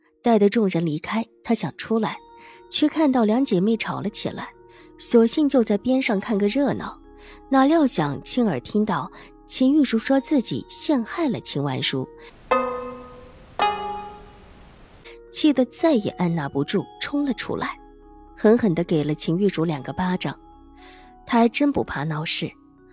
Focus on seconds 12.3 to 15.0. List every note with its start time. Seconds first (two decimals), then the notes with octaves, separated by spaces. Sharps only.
12.51 B3 C5
13.59 G3 G#4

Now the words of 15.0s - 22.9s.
气得再也按捺不住，冲了出来，狠狠地给了秦玉茹两个巴掌。他还真不怕闹事。